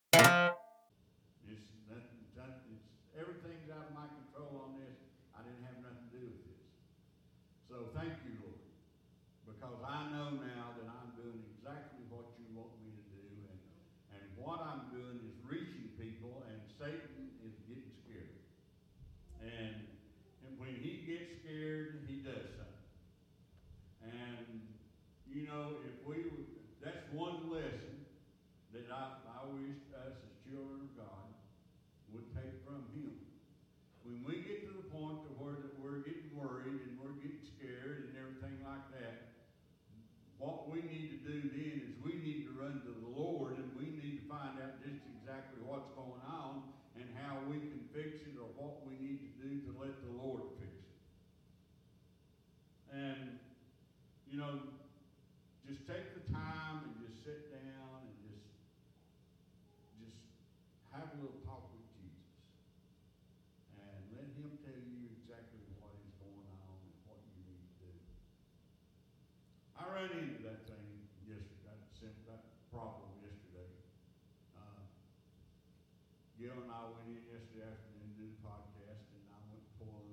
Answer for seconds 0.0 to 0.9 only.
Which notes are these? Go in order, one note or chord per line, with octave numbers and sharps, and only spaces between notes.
E3
A#2
F3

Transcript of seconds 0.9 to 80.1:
It's nothing, nothing, everything's out of my control on this. I didn't have nothing to do with this. So thank you, Lord, because I know now that I'm doing exactly what you want me to do, and, what I'm doing is reaching people, and Satan is getting scared. And, and when he gets scared, he does something. And, you know, if we, that's one lesson that I, I wish us as children of God would take from him. When we get to the point to where that we're getting worried and we're getting scared and everything like that, what we need to do then is we need to run to the Lord and we need to find out just exactly what's going on and how we can fix it or what we need to do to let the Lord fix it. And, you know, just take the time and just sit down and just, just have a little talk with Jesus. And let him tell you exactly what is going on and what you need to do. I ran into that thing yesterday, that, that problem yesterday. Uh, Gil and I went in yesterday afternoon to do the podcast, and I went pulling